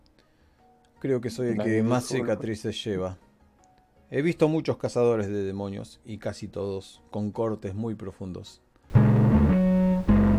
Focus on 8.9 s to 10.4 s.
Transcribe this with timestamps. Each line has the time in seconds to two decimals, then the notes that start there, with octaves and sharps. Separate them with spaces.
8.95 A#2 C#3 G#3
9.32 D#2 D3 G#3 A3
9.49 F#3
10.08 F#1 G#3